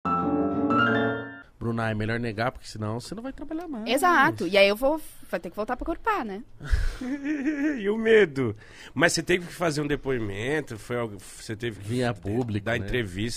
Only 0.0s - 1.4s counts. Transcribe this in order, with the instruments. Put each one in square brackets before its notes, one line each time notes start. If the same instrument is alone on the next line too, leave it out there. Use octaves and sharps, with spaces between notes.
[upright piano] F2 E6
D3 F3 A3 C#4
G2
D3 A3 C#4
A#2 E6
F6
A3 C#4 G6
A6